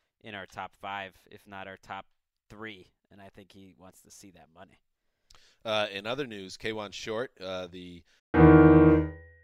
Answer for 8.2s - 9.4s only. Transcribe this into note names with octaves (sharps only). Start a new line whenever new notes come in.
E2 D#3